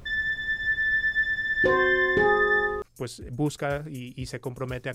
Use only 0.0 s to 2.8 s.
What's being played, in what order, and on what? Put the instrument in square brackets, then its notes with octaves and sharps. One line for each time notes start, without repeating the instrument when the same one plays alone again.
[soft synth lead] A6
[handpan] F#4 C5
G#4